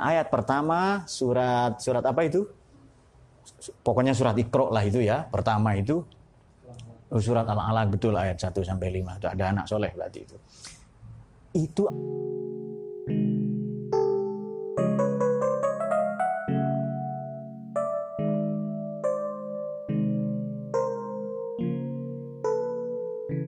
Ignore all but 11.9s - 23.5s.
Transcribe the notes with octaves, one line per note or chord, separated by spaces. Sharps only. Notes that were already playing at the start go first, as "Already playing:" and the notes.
Already playing: C#3 E3 A3 F#4 G#4
C3 D#3 G#3
G4 A4
C#3 F3 G#3 C#5 D#5
B4 C#5
B4 C#5
C5 D5
C#5 D#5
E5
D#5 F5
E5 F#5
C#3 F#3 A3
D5 E5
D#3 G#3
C5 D5
C3 D#3 G#3
A#4 C5
C#3 F3 A#3
A4 B4
C#3 E3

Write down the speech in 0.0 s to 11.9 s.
ayat pertama surat surat apa itu? Pokoknya surat Iqra lah itu ya. Pertama itu oh, surat Al-Alaq betul ayat 1 sampai 5. Itu ada anak soleh berarti itu. Itu